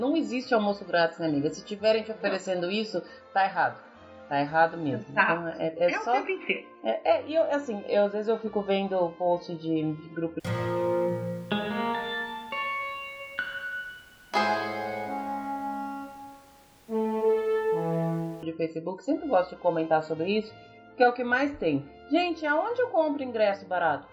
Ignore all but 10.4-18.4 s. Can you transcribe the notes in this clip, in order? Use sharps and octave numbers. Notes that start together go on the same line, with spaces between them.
A#2 F3
G#3
A#3
A5
C#5
F#6
A2 G#3 E4 G#4 C5 F#5
C#4
A3
A4
E3